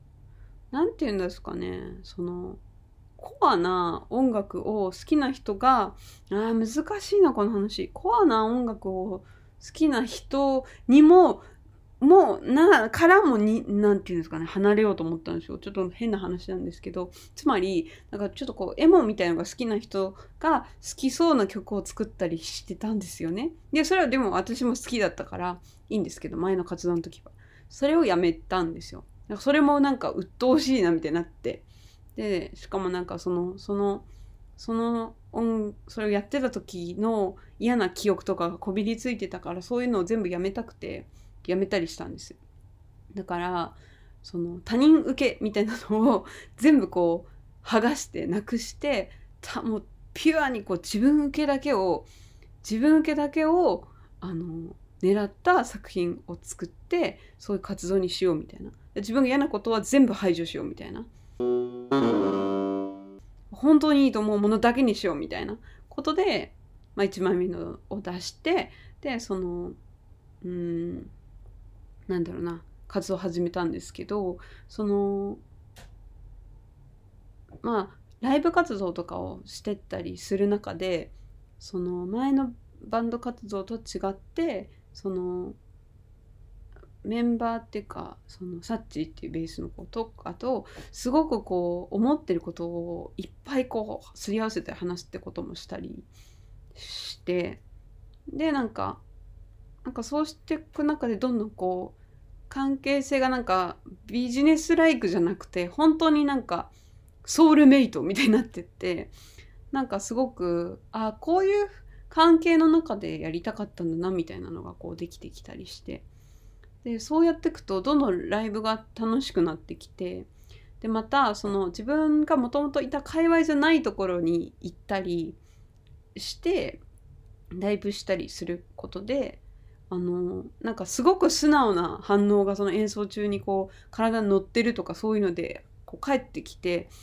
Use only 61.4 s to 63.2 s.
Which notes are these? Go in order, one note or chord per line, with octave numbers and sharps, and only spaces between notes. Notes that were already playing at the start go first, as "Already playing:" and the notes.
Already playing: B2
C#3
A#2
G#2
G2
G2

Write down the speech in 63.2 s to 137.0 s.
本当にいいと思うものだけにしようみたいな。ことで、まあ、1枚目のを出してでその うんなんだろうな。活動を始めたんですけどそのまあライブ活動とかをしてったりする中でその前のバンド活動と違ってそのメンバーっていうかそのサッチっていうベースの子とかとすごくこう思ってることをいっぱいこうすり合わせて話すってこともしたりしてでなんかなんかそうしていく中でどんどんこう関係性がなんかビジネスライクじゃなくて本当になんかソウルメイトみたいになってってなんかすごくあこういう関係の中でやりたかったんだなみたいなのがこうできてきたりして。でそうやっていくとどんどんライブが楽しくなってきてでまたその自分がもともといた界隈じゃないところに行ったりしてライブしたりすることであのなんかすごく素直な反応がその演奏中にこう体に乗ってるとかそういうのでこう帰ってきて